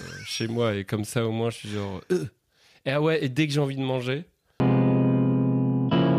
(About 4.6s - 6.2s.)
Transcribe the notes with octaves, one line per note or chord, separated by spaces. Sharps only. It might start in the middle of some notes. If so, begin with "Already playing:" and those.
Already playing: C3 F3 G#3 B3
C#3 F3 A#3 C#4 E4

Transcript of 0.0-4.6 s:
chez moi. Et comme ça, au moins, je suis genre. euh. Et ah ouais, et dès que j'ai envie de manger,